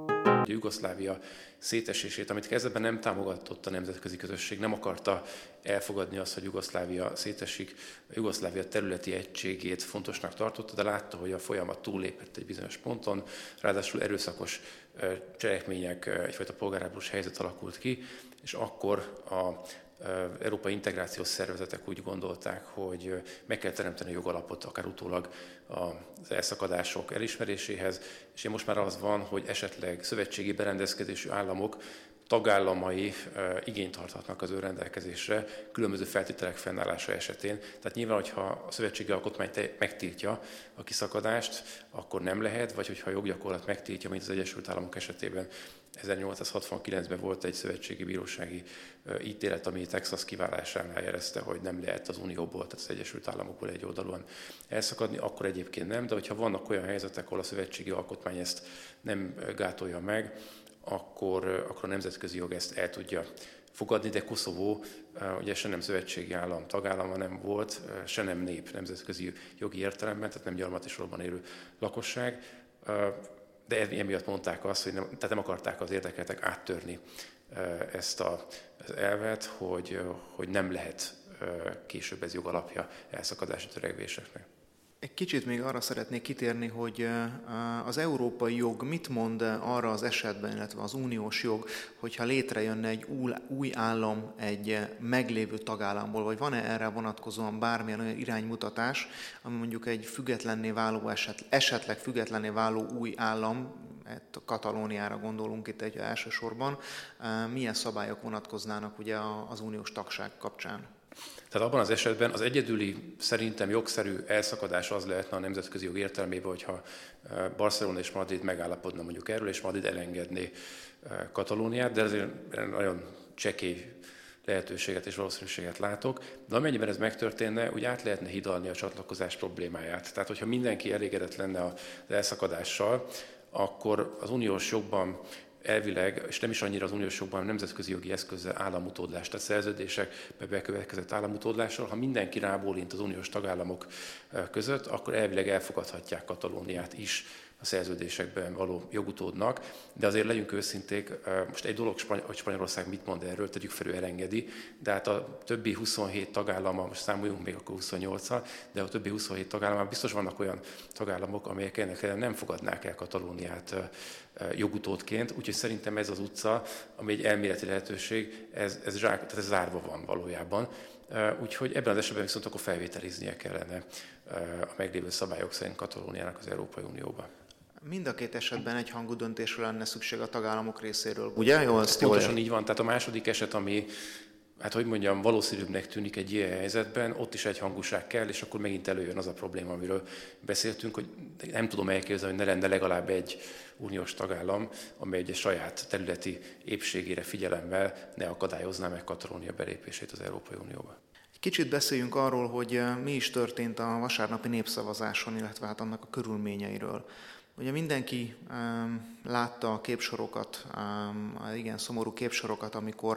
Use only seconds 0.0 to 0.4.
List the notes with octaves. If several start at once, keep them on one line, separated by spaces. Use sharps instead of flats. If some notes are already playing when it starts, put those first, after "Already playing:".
Already playing: D#3
G#4
B2 G#3 C4 A#4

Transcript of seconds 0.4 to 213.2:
Jugoszlávia szétesését, amit kezdetben nem támogatott a nemzetközi közösség, nem akarta elfogadni azt, hogy Jugoszlávia szétesik, a Jugoszlávia területi egységét fontosnak tartotta, de látta, hogy a folyamat túllépett egy bizonyos ponton, ráadásul erőszakos cselekmények, egyfajta polgárháborús helyzet alakult ki, és akkor a európai integrációs szervezetek úgy gondolták, hogy meg kell teremteni a jogalapot, akár utólag az elszakadások elismeréséhez, és én most már az van, hogy esetleg szövetségi berendezkedésű államok tagállamai igényt tarthatnak az ő rendelkezésre különböző feltételek fennállása esetén. Tehát nyilván, hogyha a szövetségi alkotmány megtiltja a kiszakadást, akkor nem lehet, vagy hogyha a joggyakorlat megtiltja, mint az Egyesült Államok esetében 1869-ben volt egy szövetségi bírósági ítélet, ami Texas kiválásánál jelezte, hogy nem lehet az Unióból, tehát az Egyesült Államokból egy oldalon elszakadni, akkor egyébként nem, de hogyha vannak olyan helyzetek, ahol a szövetségi alkotmány ezt nem gátolja meg, akkor, akkor a nemzetközi jog ezt el tudja fogadni, de Koszovó ugye se nem szövetségi állam tagállama nem volt, se nem nép nemzetközi jogi értelemben, tehát nem gyarmati sorban élő lakosság, de emiatt mondták azt, hogy nem, tehát nem akarták az érdekeltek áttörni ezt a, az elvet, hogy, hogy nem lehet később ez jogalapja elszakadási törekvéseknek. Egy kicsit még arra szeretnék kitérni, hogy az európai jog mit mond arra az esetben, illetve az uniós jog, hogyha létrejönne egy új állam egy meglévő tagállamból, vagy van-e erre vonatkozóan bármilyen olyan iránymutatás, ami mondjuk egy függetlenné váló eset, esetleg függetlenné váló új állam Katalóniára gondolunk itt egy elsősorban, milyen szabályok vonatkoznának ugye az uniós tagság kapcsán? Tehát abban az esetben az egyedüli, szerintem jogszerű elszakadás az lehetne a nemzetközi jog értelmében, hogyha Barcelona és Madrid megállapodna mondjuk erről, és Madrid elengedné Katalóniát, de ezért nagyon csekély lehetőséget és valószínűséget látok, de amennyiben ez megtörténne, úgy át lehetne hidalni a csatlakozás problémáját. Tehát, hogyha mindenki elégedett lenne az elszakadással, akkor az uniós jogban elvileg, és nem is annyira az uniós jogban, nemzetközi jogi eszközzel államutódlás, tehát szerződésekbe bekövetkezett államutódlással, ha mindenki rábólint az uniós tagállamok között, akkor elvileg elfogadhatják Katalóniát is a szerződésekben való jogutódnak, de azért legyünk őszinték, most egy dolog, hogy Spanyolország mit mond erről, tegyük fel, ő elengedi, de hát a többi 27 tagállama, most számoljunk még akkor 28-al, de a többi 27 tagállamban biztos vannak olyan tagállamok, amelyek ennek nem fogadnák el Katalóniát jogutódként, úgyhogy szerintem ez az utca, ami egy elméleti lehetőség, ez, ez, zsák, tehát ez zárva van valójában. Úgyhogy ebben az esetben viszont akkor felvételiznie kellene a meglévő szabályok szerint Katalóniának az Európai Unióba. Mind a két esetben egy hangú döntésre lenne szükség a tagállamok részéről. Ugye? Jó, ezt Pontosan így van. Tehát a második eset, ami hát hogy mondjam, valószínűbbnek tűnik egy ilyen helyzetben, ott is egy hangúság kell, és akkor megint előjön az a probléma, amiről beszéltünk, hogy nem tudom elképzelni, hogy ne lenne legalább egy uniós tagállam, amely egy saját területi épségére figyelemmel ne akadályozná meg Katalónia belépését az Európai Unióba. Kicsit beszéljünk arról, hogy eh, mi is történt a vasárnapi népszavazáson, illetve hát annak a körülményeiről. Ugye mindenki um, látta a képsorokat, um, igen szomorú képsorokat, amikor